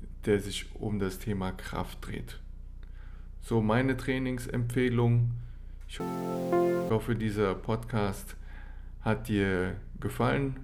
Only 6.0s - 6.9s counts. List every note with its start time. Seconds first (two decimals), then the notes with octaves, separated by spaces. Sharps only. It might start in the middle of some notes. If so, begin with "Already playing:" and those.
Already playing: C3 F3 A3 C4 A4
6.52 F4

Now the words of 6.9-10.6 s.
hoffe, dieser Podcast hat dir gefallen.